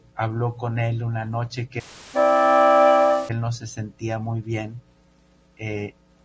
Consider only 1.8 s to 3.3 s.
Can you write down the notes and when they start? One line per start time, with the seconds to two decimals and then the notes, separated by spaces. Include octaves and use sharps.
2.15 C4 E4 D5